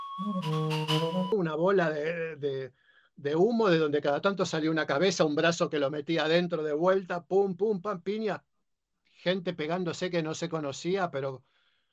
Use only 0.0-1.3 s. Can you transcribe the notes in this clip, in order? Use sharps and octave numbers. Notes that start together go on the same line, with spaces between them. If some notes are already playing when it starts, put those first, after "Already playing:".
Already playing: C#6
F#3
G#3
F#3
D#3 B5
C#6
A#5
D#3 B5
E3
F#3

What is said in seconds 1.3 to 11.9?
Una bola de, de, humo de donde cada tanto salía una cabeza, un brazo que lo metía adentro de vuelta, pum, pum, pam, piña. Gente pegándose que no se conocía, pero